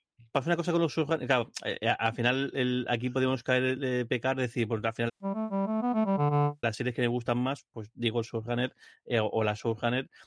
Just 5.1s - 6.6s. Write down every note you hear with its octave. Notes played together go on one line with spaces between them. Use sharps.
G3
A3
G3
A3
B3
A3
G3
D3
D3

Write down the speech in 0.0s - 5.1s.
pasa una cosa con los subgéneros. Claro, eh, eh, al final el, aquí podemos caer de pecar, decir, porque al final